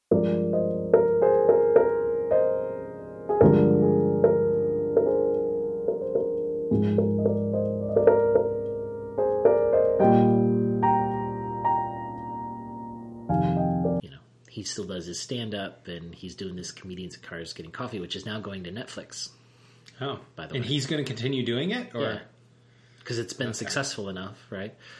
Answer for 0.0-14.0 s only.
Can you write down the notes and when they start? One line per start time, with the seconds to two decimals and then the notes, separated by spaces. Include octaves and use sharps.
0.11 G2 F3 G#3 A#4 D5
0.53 C5 D#5
0.94 A#4
1.22 G#4 C5
1.49 A#4
1.76 A#4
2.31 C5 D#5
3.29 G#4
3.41 G2 D3 F3 G#3 A#4
3.82 G#4
4.24 A#4
4.97 A#4
5.06 G#4 C5
5.88 A#4
6.01 C5
6.15 A#4
6.71 G#2 F3 G#3 G#4
6.98 A#4
7.18 D#5
7.26 A#4 D5
7.53 C5 D#5
7.81 D5
7.89 D#5
7.95 A#4 D5
8.07 A#4
8.35 A#4
9.18 G#4 C5
9.45 A#4 D5
9.73 C5 D#5
9.99 A#2 G3 D#5 G5
10.82 G5 A#5
11.65 G5 A#5
13.29 F2 C3 D#3 F5 G#5
13.56 D#5 G5
13.84 A#4 D5